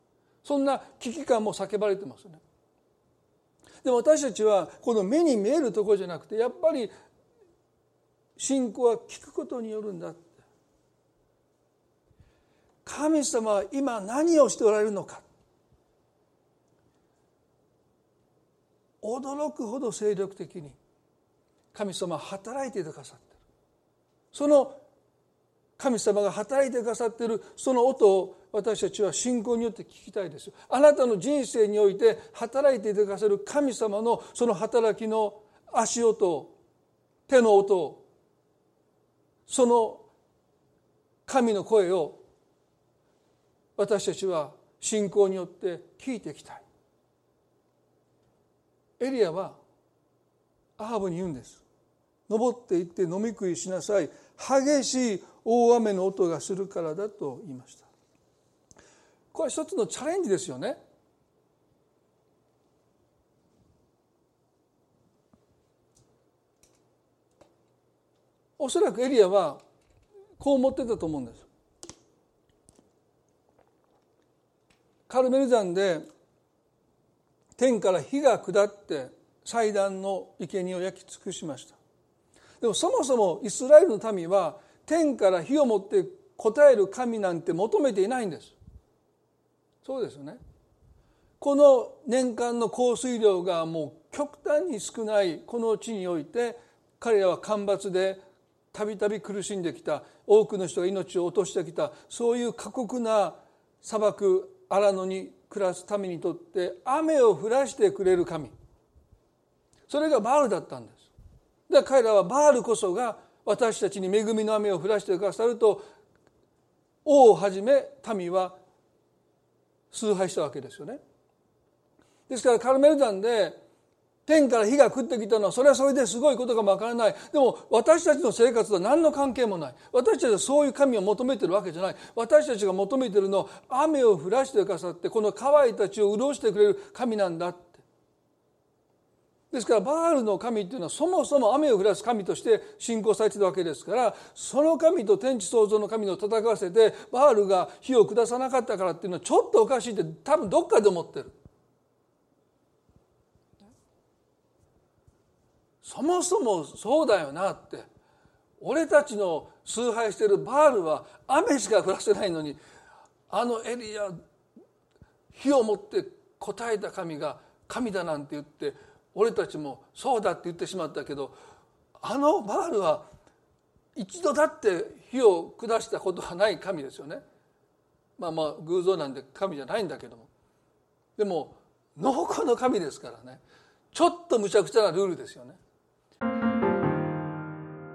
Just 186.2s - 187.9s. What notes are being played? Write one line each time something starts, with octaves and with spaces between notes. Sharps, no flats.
A#3 C4
A#3 C4
F3 G3
D#3 F3